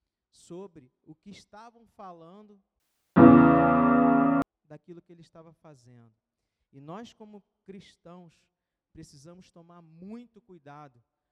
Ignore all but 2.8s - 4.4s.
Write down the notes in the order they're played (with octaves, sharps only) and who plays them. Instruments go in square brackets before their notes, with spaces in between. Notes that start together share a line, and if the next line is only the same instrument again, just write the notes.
[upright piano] E2 C#3 E3